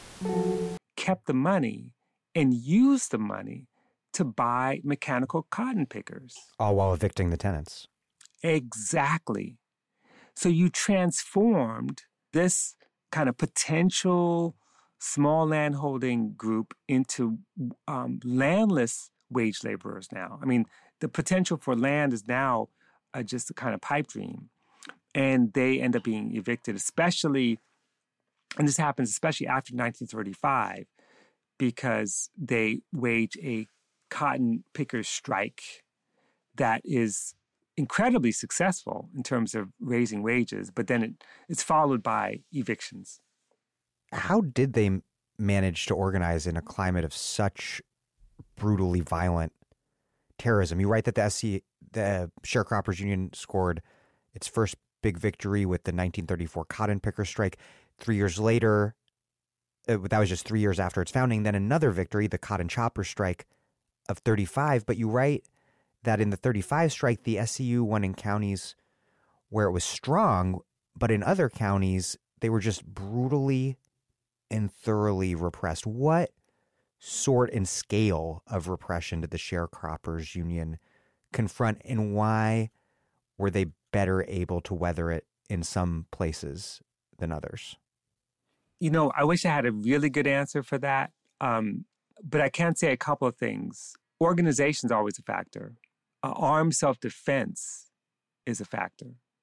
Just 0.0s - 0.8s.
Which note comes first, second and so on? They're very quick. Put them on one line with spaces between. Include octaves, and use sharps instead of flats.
F#3 A4 F#4 F3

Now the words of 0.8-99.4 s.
kept the money and used the money to buy mechanical cotton pickers. All while evicting the tenants. Exactly. So you transformed this kind of potential small landholding group into um, landless wage laborers now. I mean, the potential for land is now uh, just a kind of pipe dream. And they end up being evicted, especially and this happens especially after 1935 because they wage a cotton pickers strike that is incredibly successful in terms of raising wages, but then it, it's followed by evictions. How did they manage to organize in a climate of such brutally violent terrorism? You write that the SC, the Sharecroppers Union scored its first big victory with the 1934 cotton picker strike. Three years later, uh, that was just three years after its founding. Then another victory, the cotton chopper strike of 35. But you write that in the 35 strike, the SCU won in counties where it was strong, but in other counties, they were just brutally and thoroughly repressed. What sort and scale of repression did the sharecroppers union confront and why were they better able to weather it in some places than others? You know, I wish I had a really good answer for that. Um, but I can say a couple of things. Organization is always a factor. Uh, armed self defense is a factor.